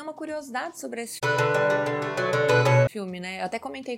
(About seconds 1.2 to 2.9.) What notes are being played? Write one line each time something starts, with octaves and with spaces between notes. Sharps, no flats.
D3 B4
D3
G3
G3
D3
A3
F#3
D3
B2 B4
B2 C#5